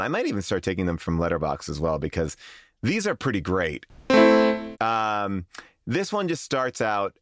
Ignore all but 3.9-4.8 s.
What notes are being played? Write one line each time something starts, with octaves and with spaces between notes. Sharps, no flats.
A3 C4 E4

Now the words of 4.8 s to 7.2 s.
Um, this one just starts out.